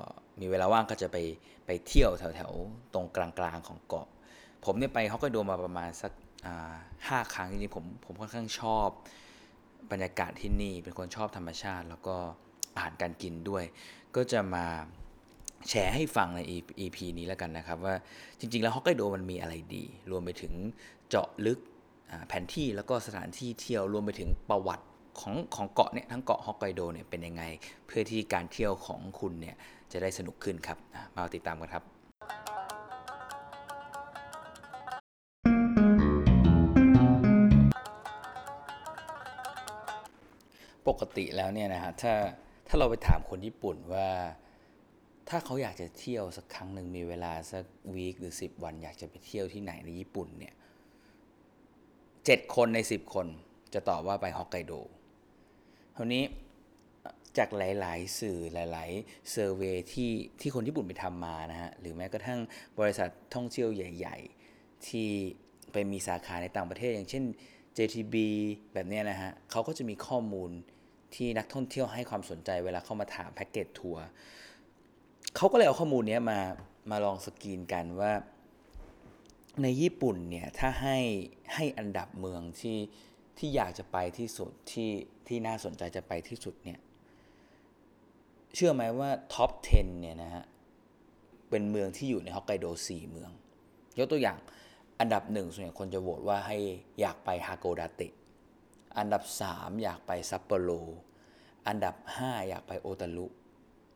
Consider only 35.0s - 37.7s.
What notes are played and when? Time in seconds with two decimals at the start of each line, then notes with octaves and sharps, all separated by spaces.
35.46 A#3
35.77 G#3
35.98 D2
36.26 B1
36.44 E2
36.76 C4
36.94 B2
37.24 G#3
37.51 C#2